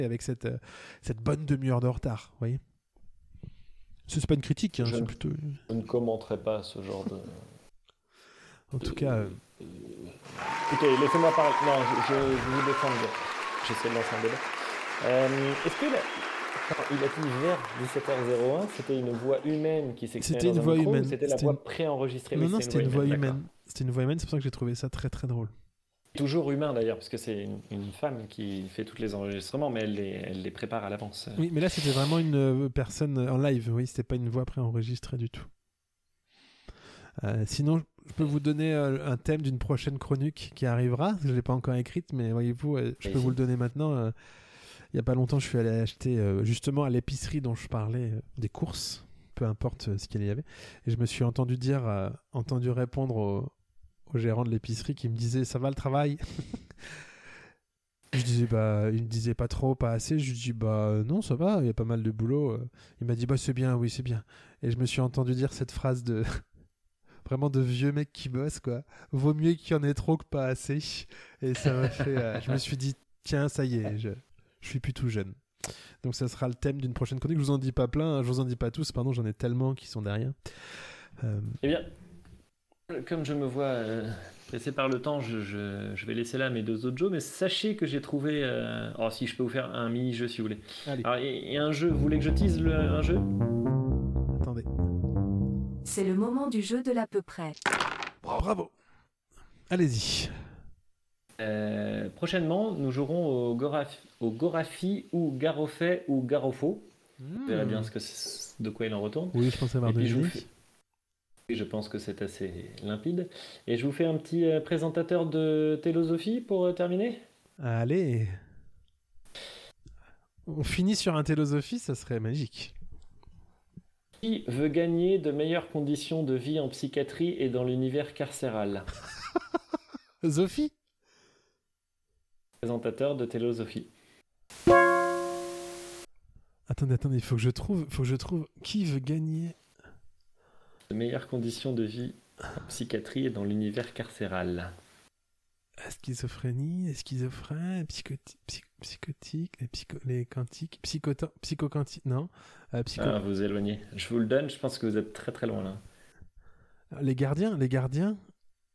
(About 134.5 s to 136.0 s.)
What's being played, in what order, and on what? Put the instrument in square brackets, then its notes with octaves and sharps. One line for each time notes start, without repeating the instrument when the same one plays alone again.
[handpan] F4 C#5